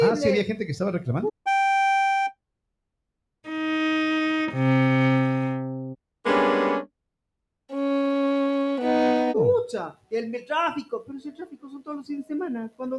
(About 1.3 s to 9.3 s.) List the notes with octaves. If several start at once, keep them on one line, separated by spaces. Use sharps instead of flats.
G5
D#4
C3
G3 G#3 A#3 B3 C#4 D4
C#4
B3 D#4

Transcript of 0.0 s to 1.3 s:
Ah, sí, había gente que estaba reclamando.